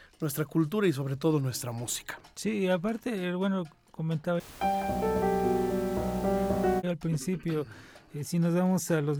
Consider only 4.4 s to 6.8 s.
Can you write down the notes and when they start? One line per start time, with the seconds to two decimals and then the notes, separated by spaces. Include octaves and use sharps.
4.61 G3 G5
4.81 G5
4.89 B1
5.02 A4
5.16 B1
5.22 G4
5.43 B2
5.69 G3
5.97 B1
6.24 G3 G4
6.50 B1
6.64 F#4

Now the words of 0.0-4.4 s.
nuestra cultura y sobre todo nuestra música. Sí, aparte, eh, bueno, comentaba